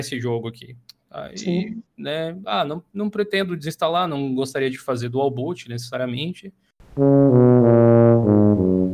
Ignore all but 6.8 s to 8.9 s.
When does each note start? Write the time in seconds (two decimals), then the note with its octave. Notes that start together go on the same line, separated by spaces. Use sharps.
6.98 C#3
7.30 B2
7.61 A#2
8.24 G#2
8.56 F#2